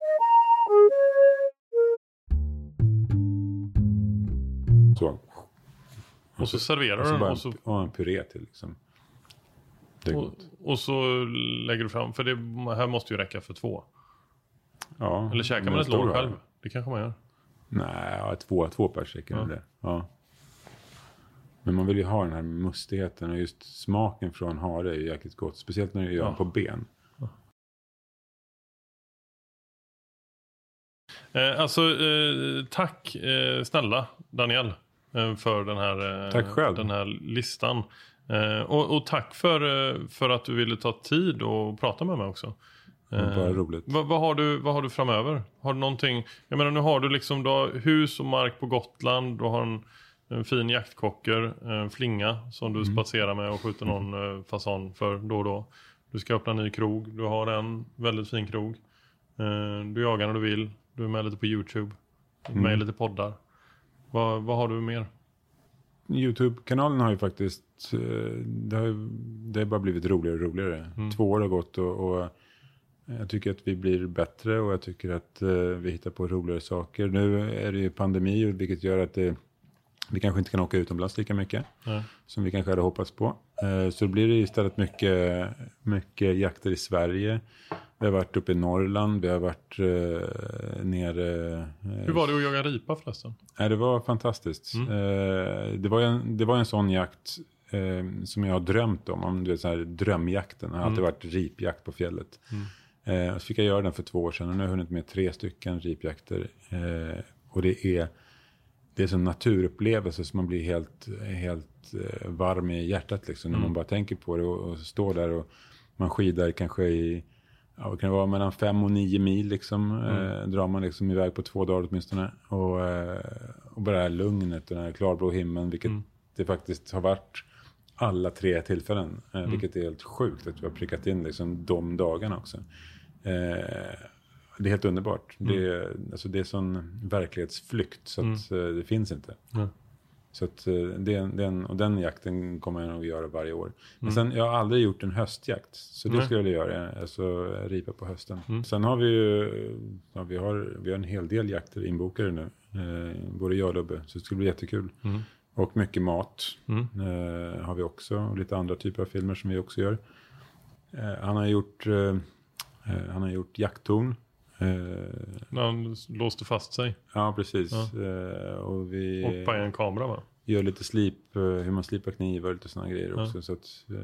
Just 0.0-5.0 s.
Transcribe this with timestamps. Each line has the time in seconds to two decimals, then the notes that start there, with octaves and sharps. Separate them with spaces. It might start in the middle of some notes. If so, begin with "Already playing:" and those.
0.02 D#5
0.20 A#5
0.67 G#4
0.90 C#5
1.73 A#4
2.31 D2
2.80 A2
3.10 G#2 D4
3.75 F2 G#2
4.27 E1 C2
4.67 A#2 G3